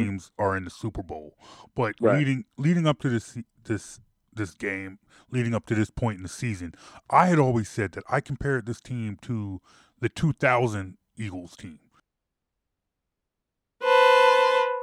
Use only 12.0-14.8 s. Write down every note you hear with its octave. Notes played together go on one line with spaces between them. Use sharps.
B4 C5 A5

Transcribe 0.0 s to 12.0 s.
teams are in the Super Bowl. But right. leading leading up to this this this game, leading up to this point in the season, I had always said that I compared this team to the 2000 Eagles team